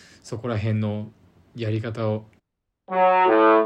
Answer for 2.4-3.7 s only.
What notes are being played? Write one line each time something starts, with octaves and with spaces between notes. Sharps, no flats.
F#3
A2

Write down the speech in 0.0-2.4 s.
そこら辺のやり方を。